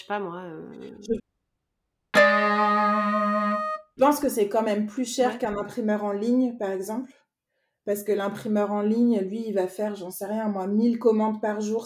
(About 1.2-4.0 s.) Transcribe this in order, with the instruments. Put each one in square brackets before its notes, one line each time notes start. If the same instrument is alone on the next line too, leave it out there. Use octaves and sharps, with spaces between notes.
[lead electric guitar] G#3 [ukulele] G#4 D5 [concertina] D#5